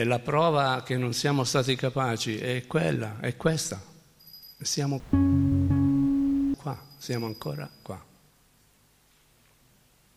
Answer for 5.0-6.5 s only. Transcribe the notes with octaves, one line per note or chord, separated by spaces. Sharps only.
F#2 C#4
C#3
F#2
C#3 C#4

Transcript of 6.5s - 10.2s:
qua, siamo ancora qua.